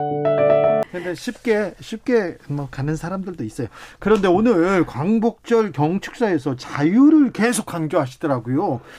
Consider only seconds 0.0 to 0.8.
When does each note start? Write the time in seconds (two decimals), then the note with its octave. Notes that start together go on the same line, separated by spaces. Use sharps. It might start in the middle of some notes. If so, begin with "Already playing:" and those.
Already playing: D3 F#5
0.11 D3
0.25 E5
0.38 D3 D5
0.50 E5
0.64 E5
0.67 A3